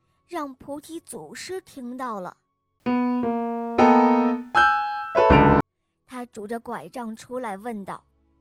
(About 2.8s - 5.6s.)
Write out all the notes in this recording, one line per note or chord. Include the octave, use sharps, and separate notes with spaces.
B3
A#3
A#3 B3 A4 D#5 G5 A#5
G#5 E6 F#6 G6
A4 B4 C#5 E5
D1 C#2 D3 A4 D7 F7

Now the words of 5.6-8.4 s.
他拄着拐杖出来问道